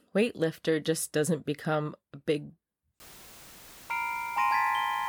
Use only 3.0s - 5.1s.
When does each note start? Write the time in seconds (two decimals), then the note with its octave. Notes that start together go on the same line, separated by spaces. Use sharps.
3.90 A#5 B5 F6 C7 D7
4.36 G#5 A#5 C6 A#6 D7 D#7
4.51 A5 G#6 A6 B6
4.75 G7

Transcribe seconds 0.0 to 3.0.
weightlifter just doesn't become a big,